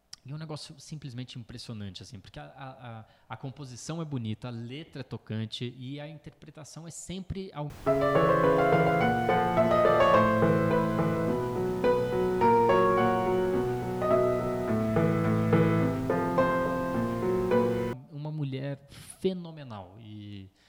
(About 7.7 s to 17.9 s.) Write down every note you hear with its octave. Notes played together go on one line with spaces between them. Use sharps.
C#3 E5
D5
E3 C#5
C5
C#3 B4
F5
E3 F5
F5
A#2 F#5
F3 F#5
A#2 E5
D#5
F3 D5
C#5
A2 C5
E3
A2 B4
E3
B2
F#3
B2 B4
F#3
A#2 A#4
F#3 C#5
A#2 F#5
F#3
B2
F#3
D#5
B2 E5
F#3
A2
E3
A2
E3
C3
F3
C3 C5
F3
A#2
F#3
A#2 B4